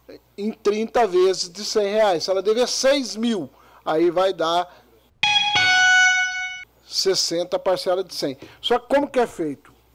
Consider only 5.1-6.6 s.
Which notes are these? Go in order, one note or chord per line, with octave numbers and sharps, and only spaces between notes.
G#5
F#5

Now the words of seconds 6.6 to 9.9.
60 parcela de 100. Só que como que é feito?